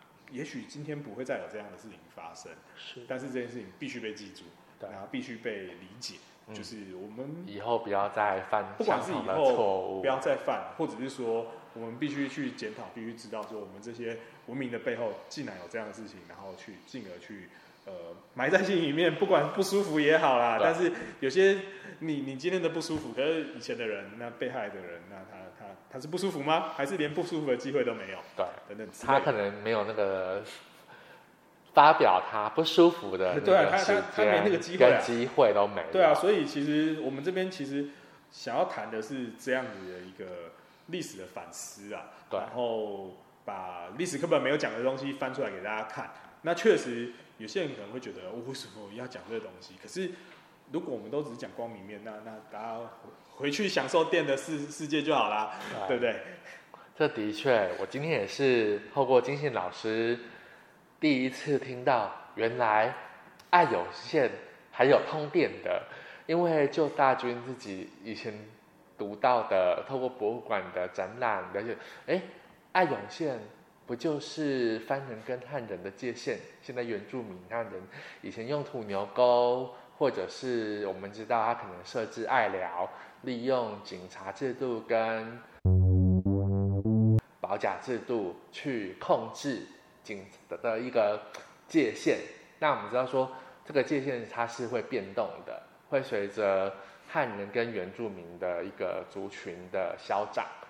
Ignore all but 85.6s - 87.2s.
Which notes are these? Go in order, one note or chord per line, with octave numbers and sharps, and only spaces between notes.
F#2
G2
A2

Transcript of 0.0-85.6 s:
也许今天不会再有这样的事情发生。是。但是这件事情必须被记住，然后必须被理解。嗯、就是我们以后不要再犯，不管是以后不要再犯，或者是说我们必须去检讨，必须知道说我们这些文明的背后竟然有这样的事情，然后去进而去。呃，埋在心里面，不管不舒服也好啦。但是有些你你今天的不舒服，可是以前的人，那被害的人，那他他他是不舒服吗？还是连不舒服的机会都没有？对，等等。他可能没有那个发表他不舒服的，对啊，他他他没那个机会啊，机会都没有。对啊，所以其实我们这边其实想要谈的是这样子的一个历史的反思啊，对，然后把历史课本没有讲的东西翻出来给大家看。那确实。有些人可能会觉得，我为什么要讲这个东西？可是，如果我们都只是讲光明面，那那大家回去享受电的世世界就好啦，对，对不对？这的确，我今天也是透过金信老师第一次听到，原来爱有线还有通电的，因为就大军自己以前读到的，透过博物馆的展览了解，哎，爱有线。不就是番人跟汉人的界限？现在原住民汉人以前用土牛沟，或者是我们知道他可能设置爱寮，利用警察制度跟